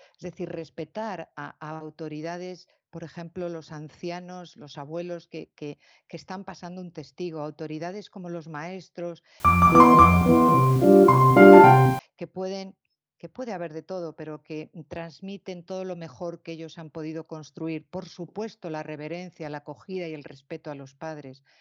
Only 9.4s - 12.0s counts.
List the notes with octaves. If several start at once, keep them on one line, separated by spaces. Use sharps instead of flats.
F2 D6
D6
E3 B3 D6
C6
F2 D6
E3 B3
C3
G3 D4 F4
C3 C6
G3 D4 F4 F5
A5
C3 G5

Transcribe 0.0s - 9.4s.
Es decir, respetar a, autoridades, por ejemplo, los ancianos, los abuelos que, que, que están pasando un testigo, autoridades como los maestros